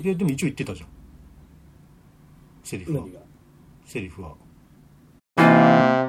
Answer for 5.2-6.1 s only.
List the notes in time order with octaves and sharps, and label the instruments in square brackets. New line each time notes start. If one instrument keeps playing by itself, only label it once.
[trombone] C3 [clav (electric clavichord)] E3 D#4 F4 [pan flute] A#3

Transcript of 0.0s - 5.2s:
で、でも一応言ってたじゃん。セリフな。は。セリフは。